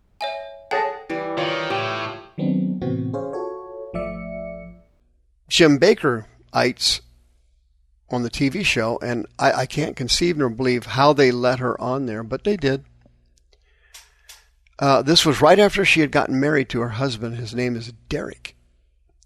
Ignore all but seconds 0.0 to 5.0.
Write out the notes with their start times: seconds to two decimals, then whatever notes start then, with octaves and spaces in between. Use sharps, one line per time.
0.21 C#5 E5 G#5
0.71 G#4 A4 C#5 F#5 G5 A5 A#6
1.09 E3 G3
1.38 D#3 F4 C#5
1.70 A2 G4
2.38 D#3 F#3 B3 C4 D4 D#4
2.81 A2 C3 E3 B3 C4 F#4
3.13 C#4 G#4 C5 C#5 F5
3.33 F4 F#4 A4 C#5
3.93 G#1 F3 A3 D5 E5 C#7